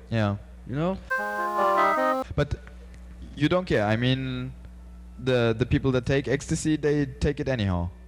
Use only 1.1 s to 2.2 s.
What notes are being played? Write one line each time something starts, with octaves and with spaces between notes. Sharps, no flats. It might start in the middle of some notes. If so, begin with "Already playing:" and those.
Already playing: C5
G#3
F4
G3 D5
D#4 E5
C4 D#5